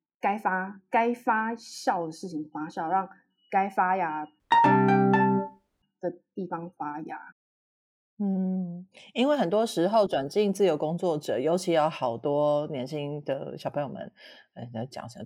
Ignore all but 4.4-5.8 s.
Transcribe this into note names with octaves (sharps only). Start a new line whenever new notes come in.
A#5
C3 G3 D4 A5
G5
A5